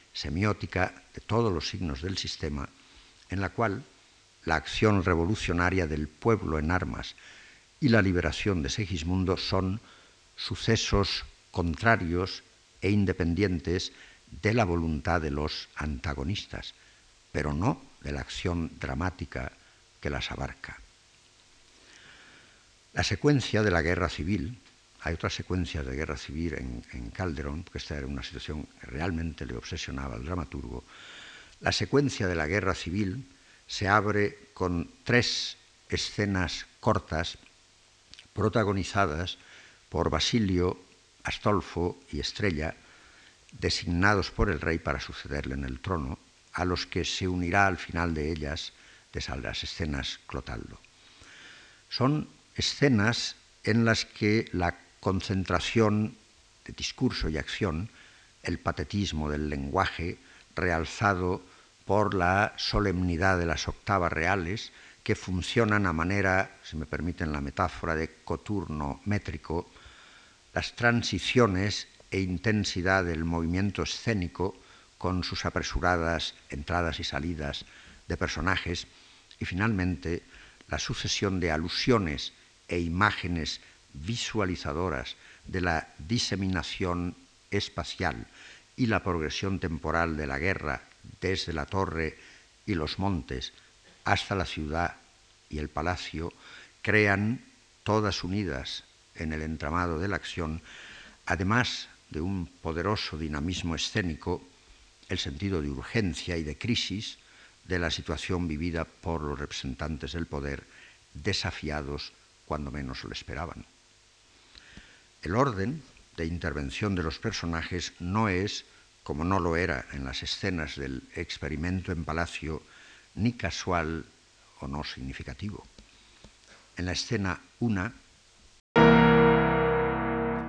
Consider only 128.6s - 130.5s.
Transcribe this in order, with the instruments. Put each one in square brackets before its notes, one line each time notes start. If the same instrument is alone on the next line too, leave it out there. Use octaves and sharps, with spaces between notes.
[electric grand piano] C2 E3 A#3 A#4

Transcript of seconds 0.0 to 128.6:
semiótica de todos los signos del sistema, en la cual la acción revolucionaria del pueblo en armas y la liberación de Segismundo son sucesos contrarios e independientes de la voluntad de los antagonistas, pero no de la acción dramática que las abarca. La secuencia de la guerra civil, hay otras secuencias de guerra civil en, Calderón, porque esta era una situación que realmente le obsesionaba al dramaturgo, la secuencia de la guerra civil se abre con tres escenas cortas protagonizadas por Basilio, Astolfo y Estrella, designados por el rey para sucederle en el trono, a los que se unirá al final de ellas, de las escenas Clotaldo. Son escenas en las que la concentración de discurso y acción, el patetismo del lenguaje, realzado por la solemnidad de las octavas reales, que funcionan a manera, si me permiten la metáfora, de coturno métrico, las transiciones e intensidad del movimiento escénico con sus apresuradas entradas y salidas de personajes y finalmente la sucesión de alusiones e imágenes visualizadoras de la diseminación espacial y la progresión temporal de la guerra desde la torre y los montes hasta la ciudad y el palacio crean, todas unidas en el entramado de la acción, además de un poderoso dinamismo escénico, el sentido de urgencia y de crisis de la situación vivida por los representantes del poder, desafiados cuando menos lo esperaban. El orden de intervención de los personajes no es, como no lo era en las escenas del experimento en palacio, ni casual o no significativo. En la escena 1,